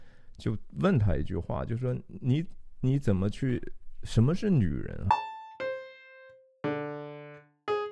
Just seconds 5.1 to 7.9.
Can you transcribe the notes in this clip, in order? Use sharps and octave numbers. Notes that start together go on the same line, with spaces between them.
A5
C5
D3
G#4